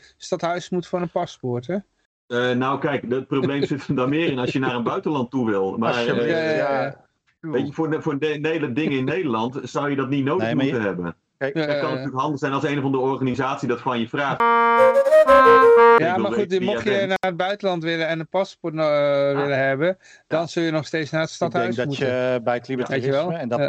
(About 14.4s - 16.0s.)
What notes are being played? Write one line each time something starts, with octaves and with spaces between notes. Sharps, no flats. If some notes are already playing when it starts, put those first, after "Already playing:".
Already playing: A#3
C5
C#5
C#5
D#5
C4 C#5
A#4
A#4
A#3